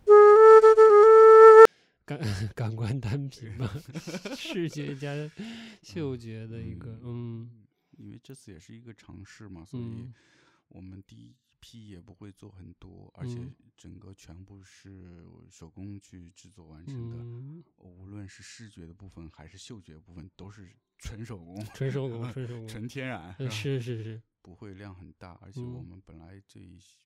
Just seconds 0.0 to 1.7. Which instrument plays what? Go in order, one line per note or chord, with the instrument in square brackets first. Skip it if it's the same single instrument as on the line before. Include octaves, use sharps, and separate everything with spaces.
[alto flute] G#4
A4
A4
A4
G#4
A4